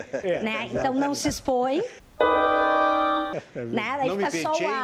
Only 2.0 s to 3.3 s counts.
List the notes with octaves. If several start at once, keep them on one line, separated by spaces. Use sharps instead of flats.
C#4 D#4 B4 D5 D#5 G5 D6 D#6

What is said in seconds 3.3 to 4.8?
é né? Daí não fica me pentei,